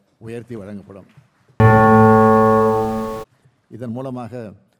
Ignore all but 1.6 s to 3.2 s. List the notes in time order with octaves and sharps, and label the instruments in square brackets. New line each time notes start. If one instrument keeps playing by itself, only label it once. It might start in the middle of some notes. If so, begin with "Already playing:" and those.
Already playing: [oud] A2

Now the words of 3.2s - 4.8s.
இதன் மூலமாக